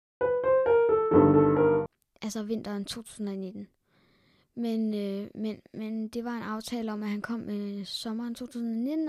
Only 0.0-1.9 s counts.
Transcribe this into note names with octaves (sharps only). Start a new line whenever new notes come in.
B4
C5
A#4
A4
G1 G2 D#3 A4
A4
A#4